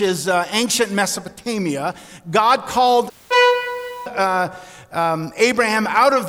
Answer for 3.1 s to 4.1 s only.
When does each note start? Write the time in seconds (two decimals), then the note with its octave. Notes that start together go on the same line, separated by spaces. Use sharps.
3.31 B4